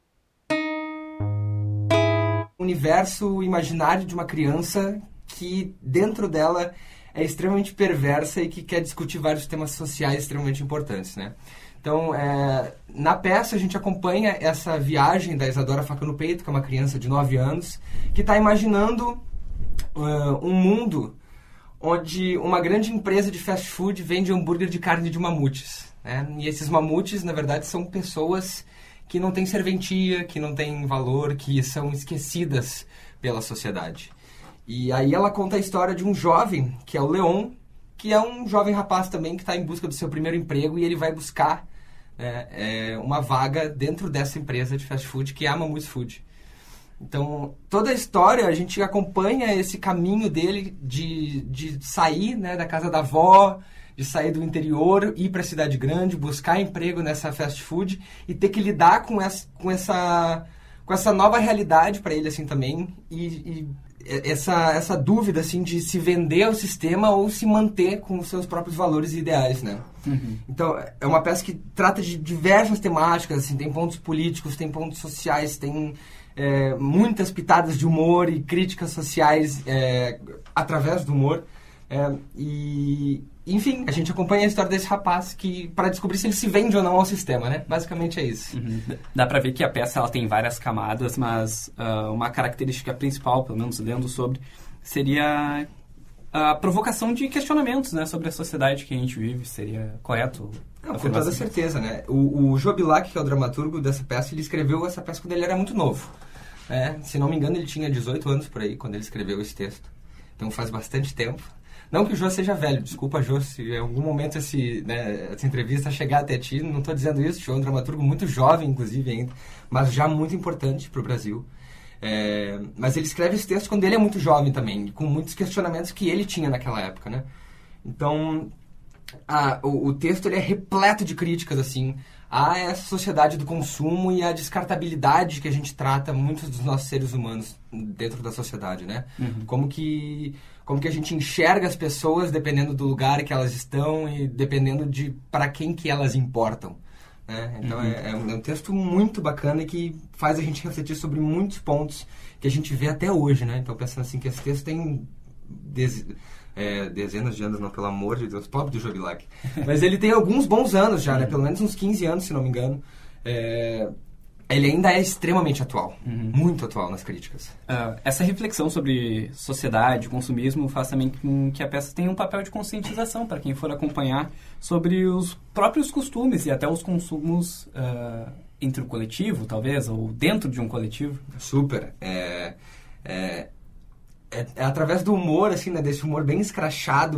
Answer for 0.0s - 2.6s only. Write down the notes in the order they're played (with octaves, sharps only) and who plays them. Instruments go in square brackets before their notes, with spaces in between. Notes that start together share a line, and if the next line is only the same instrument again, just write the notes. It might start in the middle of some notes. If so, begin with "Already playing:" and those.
[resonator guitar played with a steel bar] D#4
[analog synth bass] G#2
[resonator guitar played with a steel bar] E4 G#4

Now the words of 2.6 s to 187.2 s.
universo imaginário de uma criança que dentro dela é extremamente perversa e que quer discutir vários temas sociais extremamente importantes, né? Então, é, na peça a gente acompanha essa viagem da Isadora Faca no Peito, que é uma criança de 9 anos, que está imaginando uh, um mundo onde uma grande empresa de fast food vende hambúrguer de carne de mamutes. Né? E esses mamutes, na verdade, são pessoas que não têm serventia, que não têm valor, que são esquecidas pela sociedade. E aí ela conta a história de um jovem, que é o Leon, que é um jovem rapaz também que está em busca do seu primeiro emprego e ele vai buscar né, é, uma vaga dentro dessa empresa de fast food que é a Mamus Food. Então, toda a história, a gente acompanha esse caminho dele de, de sair né, da casa da avó, de sair do interior, ir para a cidade grande, buscar emprego nessa fast food e ter que lidar com essa, com essa, com essa nova realidade para ele assim também e, e essa, essa dúvida assim de se vender ao sistema ou se manter com os seus próprios valores e ideais, né? Uhum. Então é uma peça que trata de diversas temáticas, assim, tem pontos políticos, tem pontos sociais, tem é, muitas pitadas de humor e críticas sociais é, através do humor. É, e, enfim, a gente acompanha a história desse rapaz que para descobrir se ele se vende ou não ao sistema, né? Basicamente é isso. Uhum. Dá para ver que a peça ela tem várias camadas, mas uh, uma característica principal, pelo menos lendo sobre, seria a provocação de questionamentos, né, sobre a sociedade que a gente vive. Seria correto? Não, com toda certeza, né? O, o Jobilac, que é o dramaturgo dessa peça, ele escreveu essa peça quando ele era muito novo. É, se não me engano, ele tinha 18 anos por aí quando ele escreveu esse texto. Então faz bastante tempo. Não que o Jô seja velho, desculpa, Jô, se em algum momento esse, né, essa entrevista chegar até ti, não estou dizendo isso, o Jô é um dramaturgo muito jovem, inclusive, ainda, mas já muito importante para o Brasil. É, mas ele escreve esse texto quando ele é muito jovem também, com muitos questionamentos que ele tinha naquela época, né? Então, a, o, o, texto ele é repleto de críticas, assim, a essa sociedade do consumo e a descartabilidade que a gente trata muitos dos nossos seres humanos dentro da sociedade, né? Uhum. Como que como que a gente enxerga as pessoas dependendo do lugar que elas estão e dependendo de para quem que elas importam. Né? Então uhum. é, é, um, é, um, texto muito bacana e que faz a gente refletir sobre muitos pontos que a gente vê até hoje, né? Então pensando assim que esse texto tem é, dezenas de anos, não, pelo amor de Deus, pobre do Jobilac. Mas ele tem alguns bons anos já, né? Pelo menos uns 15 anos, se não me engano. É, ele ainda é extremamente atual, uhum. muito atual nas críticas. Uh, essa reflexão sobre sociedade, consumismo, faz também com que a peça tenha um papel de conscientização para quem for acompanhar sobre os próprios costumes e até os consumos uh, entre o coletivo, talvez, ou dentro de um coletivo. Super. É, é, é, é, através do humor, assim, né? Desse humor bem escrachado